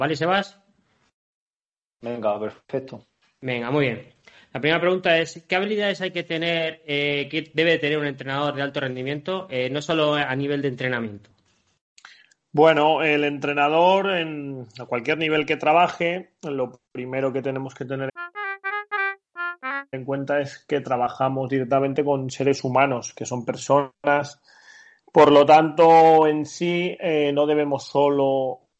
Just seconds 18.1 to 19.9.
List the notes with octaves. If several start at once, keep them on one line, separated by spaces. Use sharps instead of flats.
F4
G#4
G4
G4
G#4
G#4
G4
F4
C4
C#4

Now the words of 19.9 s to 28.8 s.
en cuenta es que trabajamos directamente con seres humanos, que son personas por lo tanto, en sí, eh, no debemos solo